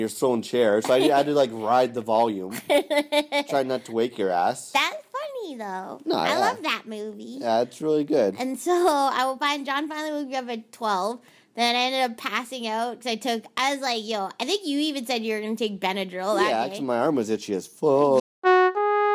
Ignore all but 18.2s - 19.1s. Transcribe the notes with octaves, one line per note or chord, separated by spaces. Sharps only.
F#4
G#4